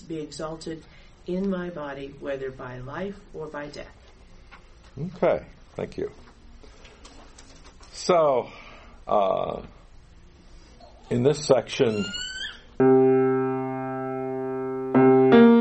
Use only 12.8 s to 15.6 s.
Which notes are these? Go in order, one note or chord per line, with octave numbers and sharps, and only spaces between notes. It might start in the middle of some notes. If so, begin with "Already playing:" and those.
Already playing: C3
C3
A#3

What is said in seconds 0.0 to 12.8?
be exalted in my body, whether by life or by death. Okay, thank you. So, uh, in this section,